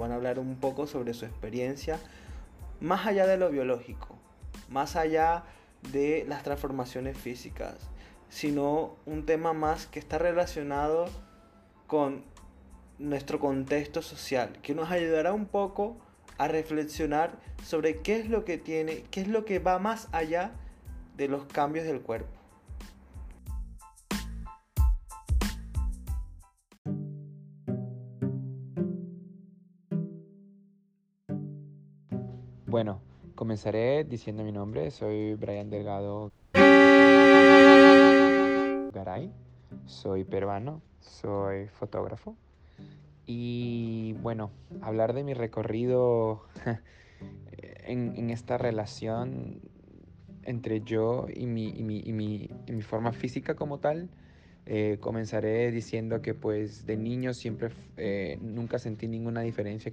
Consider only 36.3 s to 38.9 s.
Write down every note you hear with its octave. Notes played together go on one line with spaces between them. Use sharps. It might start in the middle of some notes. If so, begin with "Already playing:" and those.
C#4 G4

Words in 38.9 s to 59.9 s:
Garay, soy peruano, soy fotógrafo. Y bueno, hablar de mi recorrido en, esta relación entre yo y mi, mi, forma física como tal, eh, comenzaré diciendo que pues de niño siempre eh, nunca sentí ninguna diferencia